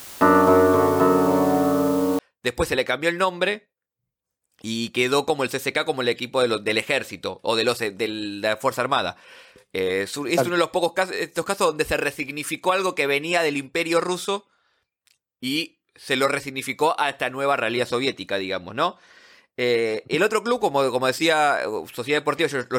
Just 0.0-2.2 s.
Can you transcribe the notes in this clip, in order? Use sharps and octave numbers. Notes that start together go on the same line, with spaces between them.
F#2 D4
F#2
D3
F#2
F#3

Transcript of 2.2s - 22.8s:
después se le cambió el nombre y quedó como el CSK como el equipo de del ejército o de, los, de la Fuerza Armada. Eh, es, uno de los pocos casos, estos casos donde se resignificó algo que venía del imperio ruso y se lo resignificó a esta nueva realidad soviética, digamos, ¿no? Eh, el otro club, como, como decía, Sociedad Deportiva,